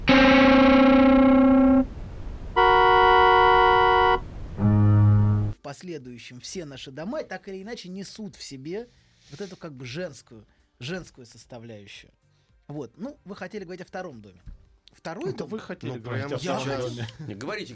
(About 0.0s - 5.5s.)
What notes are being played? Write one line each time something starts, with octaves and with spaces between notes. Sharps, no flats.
C4 C#4
F#4 A#4 B5
G#2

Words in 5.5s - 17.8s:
в последующем, все наши дома так или иначе несут в себе вот эту как бы женскую, женскую составляющую. Вот, ну, вы хотели говорить о втором доме. Второй Это дом... вы хотели Ну, говорить прямо о втором сейчас- доме. Говорите,